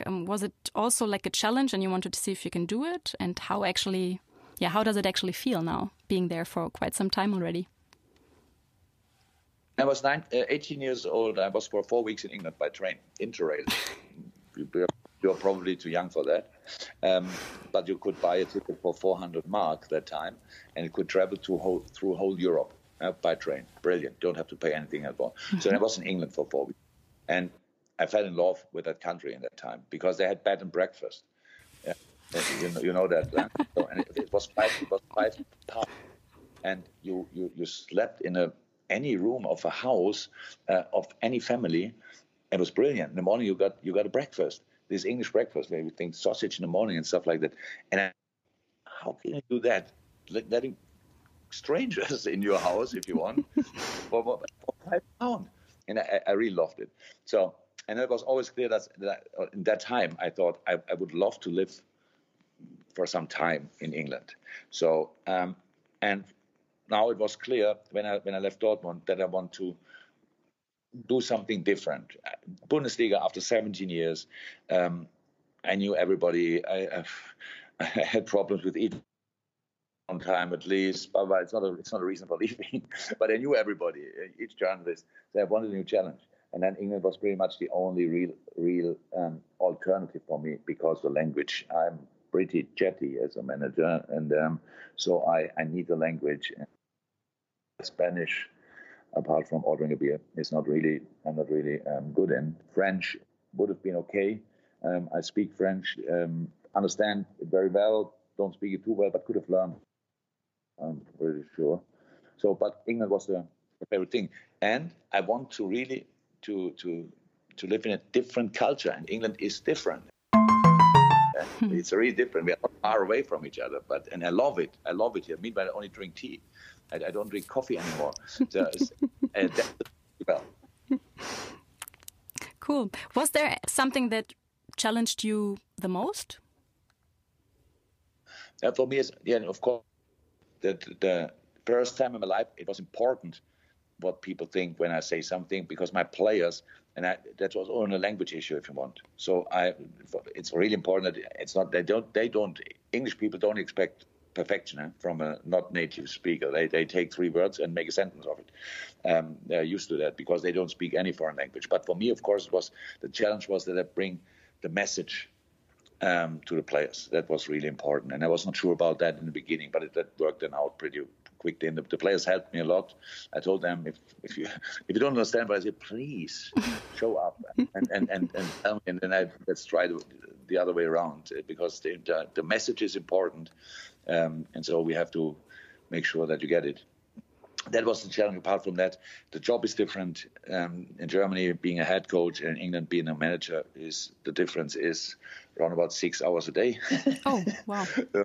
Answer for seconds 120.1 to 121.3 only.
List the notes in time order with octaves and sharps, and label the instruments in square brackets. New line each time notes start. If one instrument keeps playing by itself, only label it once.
[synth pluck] A3 [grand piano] C6
[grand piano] C6
[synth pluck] E3 [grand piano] C6
[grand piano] B5
[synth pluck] C#3 [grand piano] A#5
[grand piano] A5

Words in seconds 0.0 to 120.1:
Um, was it also like a challenge and you wanted to see if you can do it? And how actually, yeah, how does it actually feel now being there for quite some time already? I was nine, uh, 18 years old. I was for four weeks in England by train, Interrail. You're probably too young for that. Um, but you could buy a ticket for 400 mark that time, and it could travel to whole, through whole Europe uh, by train. Brilliant. Don't have to pay anything at all. Mm-hmm. So I was in England for four weeks. And I fell in love with that country in that time because they had bed and breakfast. Yeah. You, know, you know that. so, and it, it, was five, it was five pounds. And you, you, you slept in a any room of a house uh, of any family. It was brilliant. In the morning, you got you got a breakfast, this English breakfast where you think sausage in the morning and stuff like that. And I, how can you do that? Letting strangers in your house if you want for, for, five pounds. And I, I, really loved it. So, and it was always clear that, that in that time I thought I, I, would love to live for some time in England. So, um, and now it was clear when I when I left Dortmund that I want to do something different. Bundesliga after 17 years, um, I knew everybody. I, I, had problems with each on time at least, but, but, it's not a it's not a reason for leaving. but I knew everybody, each journalist. So I wanted a new challenge, and then England was pretty much the only real real um, alternative for me because the language. I'm pretty jetty as a manager, and um, so I I need the language. Spanish apart from ordering a beer, is not really I'm not really um, good in. French would have been okay. Um, I speak French, um, understand it very well. Don't speak it too well, but could have learned. I'm pretty sure. So, but England was the favorite thing, and I want to really to to to live in a different culture. And England is different.